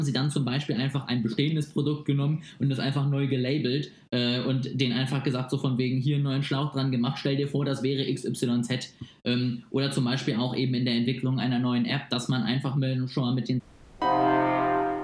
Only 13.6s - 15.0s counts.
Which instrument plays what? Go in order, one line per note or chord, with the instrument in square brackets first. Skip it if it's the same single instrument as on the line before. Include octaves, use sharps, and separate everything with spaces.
[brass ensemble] C3 F3 [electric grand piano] D#4 B5 [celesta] F5 F#5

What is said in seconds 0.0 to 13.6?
sie dann zum Beispiel einfach ein bestehendes Produkt genommen und das einfach neu gelabelt äh, und den einfach gesagt, so von wegen hier einen neuen Schlauch dran gemacht, stell dir vor, das wäre XYZ. Ähm, oder zum Beispiel auch eben in der Entwicklung einer neuen App, dass man einfach mit, schon mal mit den